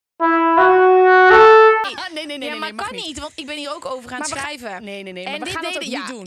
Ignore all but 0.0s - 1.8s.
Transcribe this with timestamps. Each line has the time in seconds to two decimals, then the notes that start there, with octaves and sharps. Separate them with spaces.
0.21 E4
0.58 F#4
1.31 A4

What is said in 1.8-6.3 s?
nee, nee, nee. ja, nee, maar kan niet. want ik ben hier ook over we gaan- schrijven. Nee, nee, nee. En Maar we dit gaan dat ook deden- niet ja, doen.